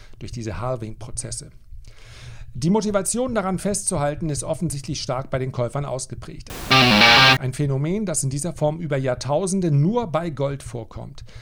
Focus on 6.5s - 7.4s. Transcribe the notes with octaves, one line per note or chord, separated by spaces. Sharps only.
C3
B2
G#2
A#2
C3